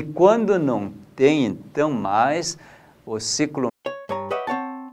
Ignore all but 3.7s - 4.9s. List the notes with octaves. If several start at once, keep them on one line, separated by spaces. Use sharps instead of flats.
C#5
G2 C#5 A#5
G4 B4 C#5 D#5 E5 F#5
C4 C#5 F#5 A5